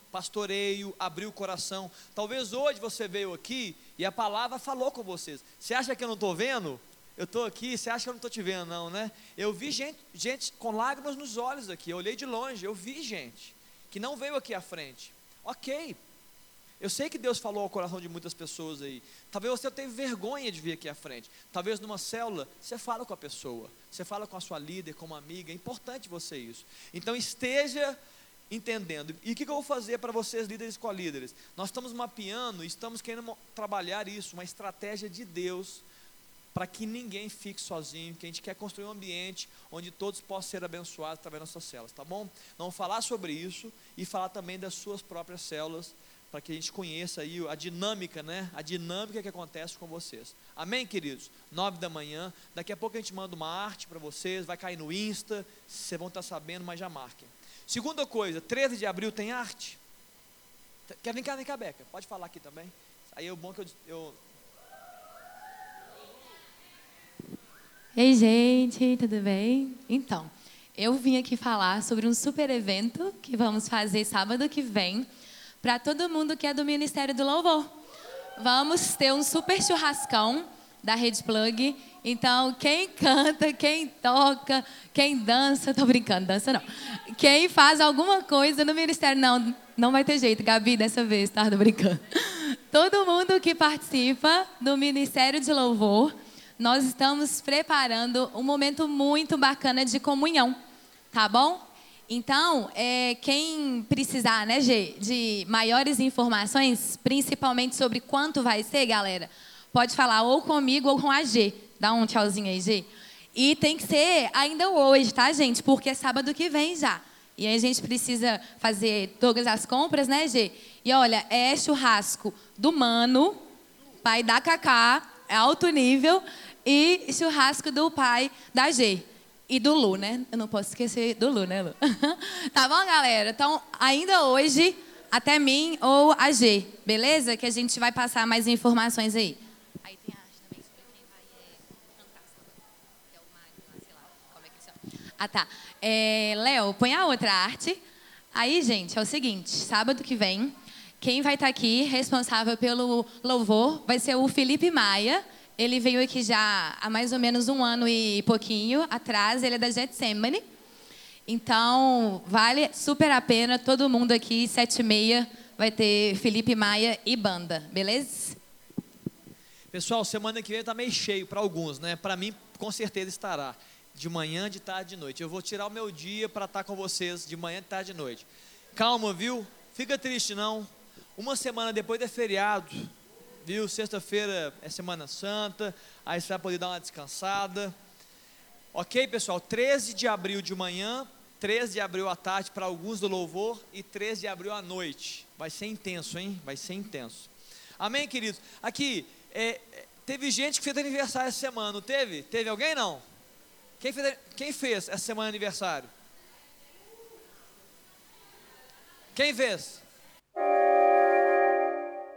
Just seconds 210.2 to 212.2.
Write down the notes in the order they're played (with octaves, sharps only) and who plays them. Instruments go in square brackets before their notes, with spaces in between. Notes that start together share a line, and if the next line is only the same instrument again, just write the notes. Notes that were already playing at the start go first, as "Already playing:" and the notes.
[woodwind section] D4 F4 G4 C#5 D#5 G5